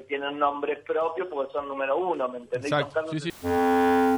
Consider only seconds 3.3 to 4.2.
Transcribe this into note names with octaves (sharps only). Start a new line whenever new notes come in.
F2